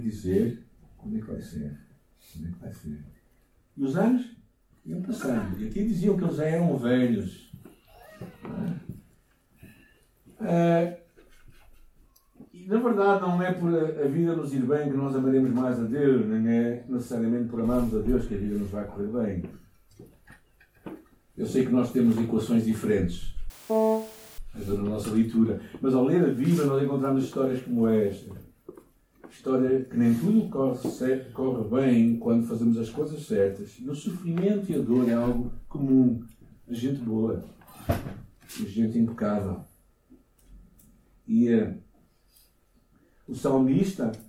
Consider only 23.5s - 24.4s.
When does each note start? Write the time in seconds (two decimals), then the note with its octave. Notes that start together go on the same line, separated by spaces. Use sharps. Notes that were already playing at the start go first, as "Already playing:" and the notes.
23.70 A3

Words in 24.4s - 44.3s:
na nossa leitura, mas ao ler a Bíblia nós encontramos histórias como esta. História que nem tudo corre, corre bem quando fazemos as coisas certas. E o sofrimento e a dor é algo comum. A gente boa, a gente impecável. E uh, o salmista,